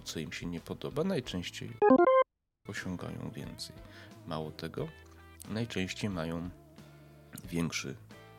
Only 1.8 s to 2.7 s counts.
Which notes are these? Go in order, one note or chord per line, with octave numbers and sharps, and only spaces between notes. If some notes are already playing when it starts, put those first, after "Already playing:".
G#4
C4
F4
C5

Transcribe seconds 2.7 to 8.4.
osiągają więcej. Mało tego, najczęściej mają większy